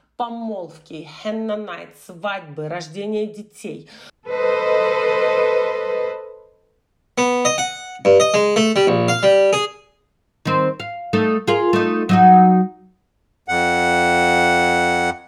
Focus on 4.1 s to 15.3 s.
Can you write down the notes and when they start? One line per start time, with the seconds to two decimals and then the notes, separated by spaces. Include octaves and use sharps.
4.28 A4 B4 C5 D#5
7.18 B3
7.45 D#5
7.58 F#5
8.05 G2
8.20 D#5
8.34 G#3
8.56 A3
8.76 G3
8.87 A#1
9.08 F5
9.23 G3
9.53 G#4
10.45 D#3 C4
10.80 F5
11.13 A3 D#4 A4
11.47 F4 G#4 A#4
11.73 A3 D#4
12.09 F#3 D#4 F#4
13.48 F2 F#5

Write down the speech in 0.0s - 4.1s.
помолвки, хенна найт, свадьбы, рождение детей.